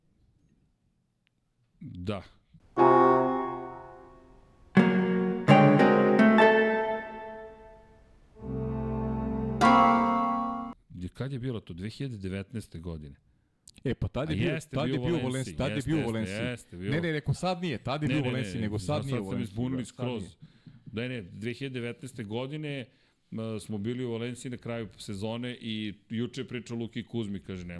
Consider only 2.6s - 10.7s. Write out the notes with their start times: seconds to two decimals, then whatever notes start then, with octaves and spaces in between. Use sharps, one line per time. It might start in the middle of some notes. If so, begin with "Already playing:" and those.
2.78 C3 F4 F#4 G#5 A#5
4.77 F#3 A#3
5.48 C#2 D3 G#3 C#5 G5
5.79 G#3 C4 C#4 F#4 A#4
6.19 A3
6.38 A4 E5 A5
8.39 C2 C3 A3
9.61 A#3 C4 F5 B5 C#6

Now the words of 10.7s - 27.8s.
Kad je bilo to? 2019. godine. E, pa tad je A bio, jeste tad je bio u bio Valenciji, tad je bio u jeste, bio. Ne, ne, neko sad nije, tad je bio u Valenciji, nego sad, sad nije u sam Valenciji. izbunili da, sad skroz. Da, ne, 2019. godine smo bili u Valenciji na kraju sezone i juče je pričao Luki Kuzmi, kaže, ne